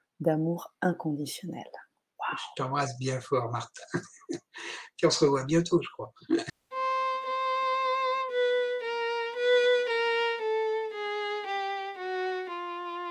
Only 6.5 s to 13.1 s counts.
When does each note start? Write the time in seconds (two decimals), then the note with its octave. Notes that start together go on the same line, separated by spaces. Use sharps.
6.74 C5
7.27 C5
8.32 B4
8.84 A#4
9.36 B4
9.89 A#4
10.42 A4
10.94 G#4
11.47 G4
11.99 F#4
12.52 F4